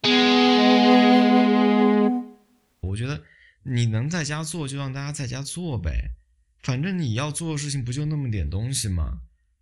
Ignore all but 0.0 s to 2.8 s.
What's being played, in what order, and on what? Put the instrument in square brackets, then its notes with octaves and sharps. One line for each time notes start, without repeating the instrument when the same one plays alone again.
[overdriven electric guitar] G#3 [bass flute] B3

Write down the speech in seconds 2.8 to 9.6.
我觉得你能在家做就让大家在家做呗，反正你要做的事情不就那么点东西吗？